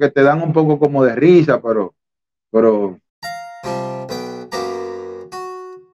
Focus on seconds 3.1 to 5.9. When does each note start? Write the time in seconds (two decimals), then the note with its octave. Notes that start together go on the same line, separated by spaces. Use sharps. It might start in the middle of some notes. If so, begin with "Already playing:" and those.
3.23 F5 A#5
3.64 C3 F3 G3
4.09 B1 B3 G5
4.52 F#2 A#3 B3 G4 A#5
5.32 F#4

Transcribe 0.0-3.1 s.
que te dan un poco como de risa, pero, pero